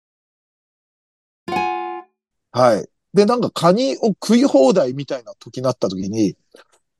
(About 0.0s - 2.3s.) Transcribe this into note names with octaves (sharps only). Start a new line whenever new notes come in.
F4 F#5 G#5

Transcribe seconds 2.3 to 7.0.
はい。で、なんかカニを食い放題みたいな時になった時に、